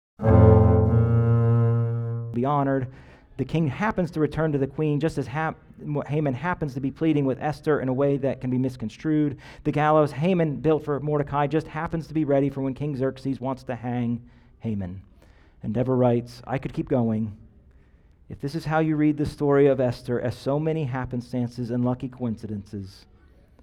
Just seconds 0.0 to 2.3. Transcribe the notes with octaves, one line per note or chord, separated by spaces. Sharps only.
F2 A2
A#2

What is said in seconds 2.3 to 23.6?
be honored the king happens to return to the queen just as ha- Haman happens to be pleading with Esther in a way that can be misconstrued. The gallows Haman built for Mordecai just happens to be ready for when King Xerxes wants to hang Haman. And Dever writes, I could keep going. If this is how you read the story of Esther, as so many happenstances and lucky coincidences,